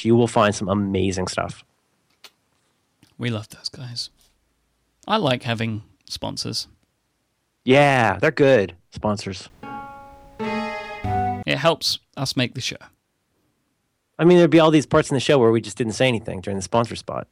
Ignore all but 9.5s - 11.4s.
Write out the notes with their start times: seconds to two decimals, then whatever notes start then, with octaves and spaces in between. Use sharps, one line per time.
9.63 C#4
10.39 A3 G#4 D#5
11.04 G2 B3 F#5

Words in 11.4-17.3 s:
It helps us make the show. I mean, there'd be all these parts in the show where we just didn't say anything during the sponsor spot.